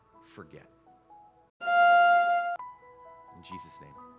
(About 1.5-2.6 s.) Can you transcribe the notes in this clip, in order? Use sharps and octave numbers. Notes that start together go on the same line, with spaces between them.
F5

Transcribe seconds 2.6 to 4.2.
In Jesus' name,